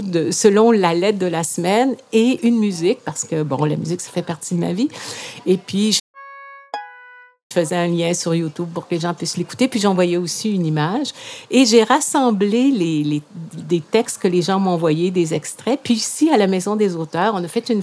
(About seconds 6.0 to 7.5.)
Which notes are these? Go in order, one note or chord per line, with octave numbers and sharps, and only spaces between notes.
C#5
B4 G#5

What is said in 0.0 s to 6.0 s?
de, selon la lettre de la semaine et une musique parce que bon, la musique ça fait partie de ma vie. Et puis je